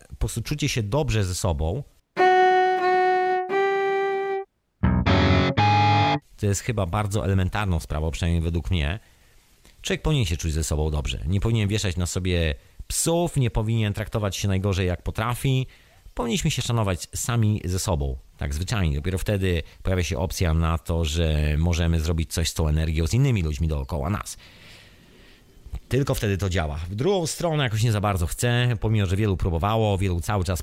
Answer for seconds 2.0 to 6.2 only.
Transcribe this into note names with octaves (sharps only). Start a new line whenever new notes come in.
F#4
F#4
G4
B1 E2
E2 G2 C#3 F#3
G#2 D3 G#5